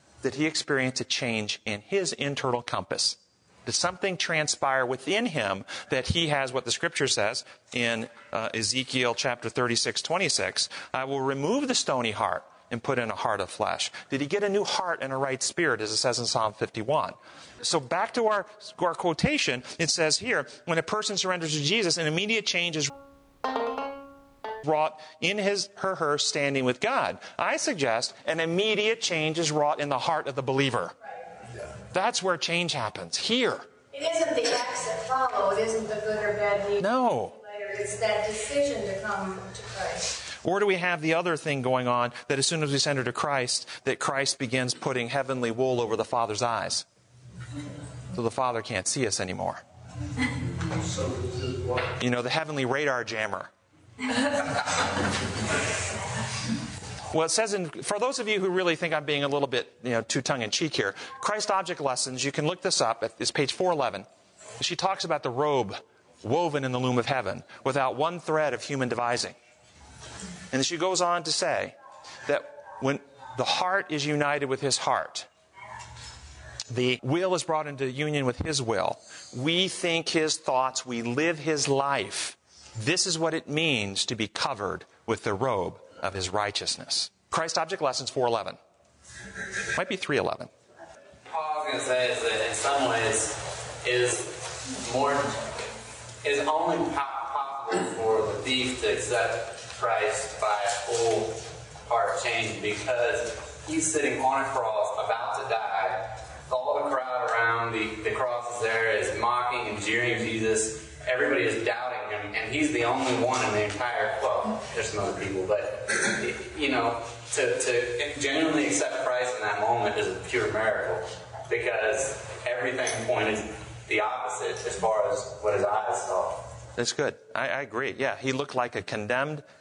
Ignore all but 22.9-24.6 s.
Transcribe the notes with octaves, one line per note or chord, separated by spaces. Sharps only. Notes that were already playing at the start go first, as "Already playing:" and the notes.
Already playing: C#4
C4
A#3
C4
C#4
A3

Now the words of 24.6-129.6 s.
wrought in his, her, her standing with God. I suggest an immediate change is wrought in the heart of the believer. That's where change happens. Here. It isn't the acts that follow. It isn't the good or bad deeds. No. Later, it's that decision to come to Christ. Or do we have the other thing going on that as soon as we surrender to Christ, that Christ begins putting heavenly wool over the Father's eyes? So the Father can't see us anymore. You know, the heavenly radar jammer. Well, it says in, for those of you who really think I'm being a little bit, you know, too tongue in cheek here, Christ Object Lessons, you can look this up. It's page 411. She talks about the robe woven in the loom of heaven without one thread of human devising. And she goes on to say that when the heart is united with his heart, the will is brought into union with his will. We think his thoughts, we live his life. This is what it means to be covered with the robe of his righteousness. Christ Object Lessons 411. Might be 311. All I was going to say is that in some ways is more is only po- possible for the thief to accept Christ by a full heart change because he's sitting on a cross about to die. All the crowd around the, the cross is there is mocking and jeering Jesus. Everybody is doubting him, and he's the only one in the entire. Well, there's some other people, but you know, to, to genuinely accept Christ in that moment is a pure miracle because everything pointed the opposite as far as what his eyes saw. That's good. I, I agree. Yeah, he looked like a condemned,